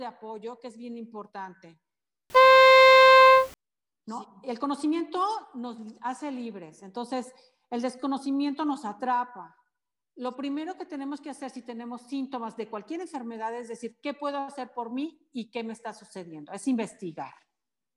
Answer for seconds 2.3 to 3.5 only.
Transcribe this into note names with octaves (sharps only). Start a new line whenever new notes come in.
C5